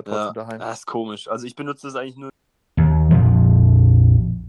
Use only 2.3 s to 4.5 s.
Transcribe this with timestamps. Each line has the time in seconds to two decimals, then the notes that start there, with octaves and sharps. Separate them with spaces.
2.77 D#2
3.11 A#1 F2 F3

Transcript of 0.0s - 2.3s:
ja trotzdem Ja, daheim. das ist komisch. Also ich benutze das eigentlich nur